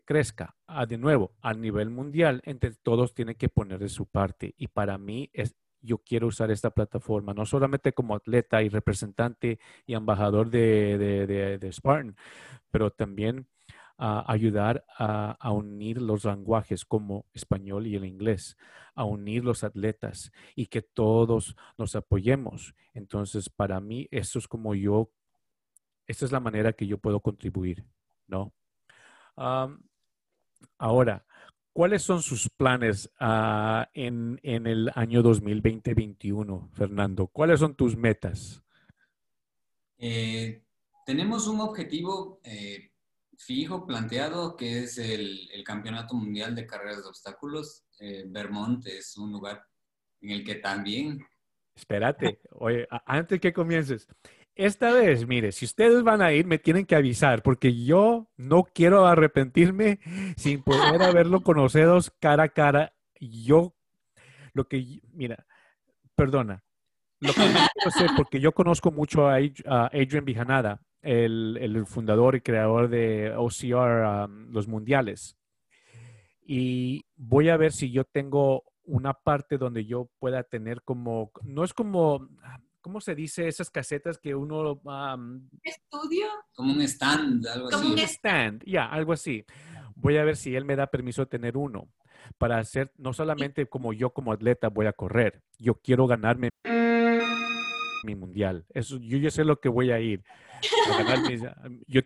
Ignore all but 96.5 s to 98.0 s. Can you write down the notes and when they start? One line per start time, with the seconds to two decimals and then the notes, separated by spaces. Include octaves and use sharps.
96.65 A#3
97.22 D#6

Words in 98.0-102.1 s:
mi mundial. Eso, yo ya sé lo que voy a ir. yo